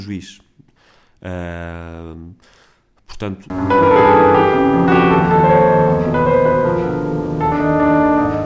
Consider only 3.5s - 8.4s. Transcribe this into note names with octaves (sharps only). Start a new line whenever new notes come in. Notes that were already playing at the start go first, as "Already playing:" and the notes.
Already playing: F#2
G2
B4
E3
A#4
A4
G2 G#4
E3
E3 G4
C#3
F2
F#4
F2 G4
D#2 A4
D#3 A4
C5
D#2 C#5
D#3
E2
B2
B4
E2 C5
B2 B4
F3 A#4
D3
D#2
D#2
D#2 A4
D4
D#3 D#4
D#2 D4
D#3
G#2 D#4